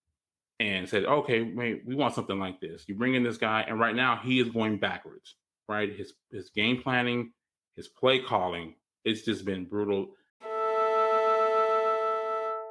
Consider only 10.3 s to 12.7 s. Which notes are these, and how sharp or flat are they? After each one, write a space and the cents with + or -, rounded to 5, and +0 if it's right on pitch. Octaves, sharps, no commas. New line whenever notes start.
A4 +5 E5 +0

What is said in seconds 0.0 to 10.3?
and said, "Okay, mate, we want something like this." You bring in this guy, and right now he is going backwards, right? His his game planning, his play calling, it's just been brutal.